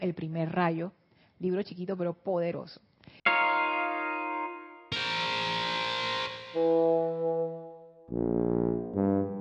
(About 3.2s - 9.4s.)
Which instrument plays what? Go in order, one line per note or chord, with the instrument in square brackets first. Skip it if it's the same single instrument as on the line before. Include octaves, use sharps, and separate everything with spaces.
[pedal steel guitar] D#4 F4 A#4 C#5 F5
[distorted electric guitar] A#4 C5
[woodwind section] E3
[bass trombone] A#1
G2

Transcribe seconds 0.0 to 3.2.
El primer rayo, libro chiquito pero poderoso.